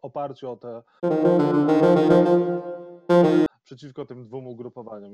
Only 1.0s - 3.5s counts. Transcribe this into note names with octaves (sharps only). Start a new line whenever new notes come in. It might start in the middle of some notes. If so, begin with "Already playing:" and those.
F3
D#3
F3
D3
D3
D#3
F3
D#3
F3
F3
F3
D#3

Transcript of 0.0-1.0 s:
oparciu o te,